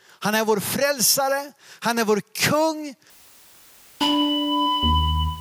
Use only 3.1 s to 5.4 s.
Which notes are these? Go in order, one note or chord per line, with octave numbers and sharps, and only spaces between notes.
D4 B5
D#2